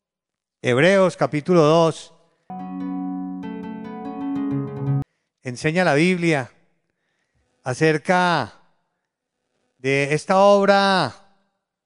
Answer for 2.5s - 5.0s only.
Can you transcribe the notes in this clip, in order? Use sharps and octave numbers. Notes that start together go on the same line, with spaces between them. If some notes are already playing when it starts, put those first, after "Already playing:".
Already playing: F#3 B3
C#4
B3
A3
A3
B3
C#4
A3
G#3
C#3
C#3
B2
C#3